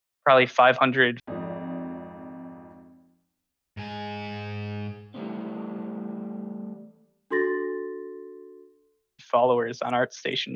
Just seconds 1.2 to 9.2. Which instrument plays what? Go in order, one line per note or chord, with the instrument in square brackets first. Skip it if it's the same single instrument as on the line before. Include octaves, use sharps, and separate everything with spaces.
[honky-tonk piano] G#1 F2 F3
[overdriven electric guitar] G#2 G#4
[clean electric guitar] E3 F3 G3 A3 B3 C4
[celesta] D4 F#4 A4 C6 A6 A#6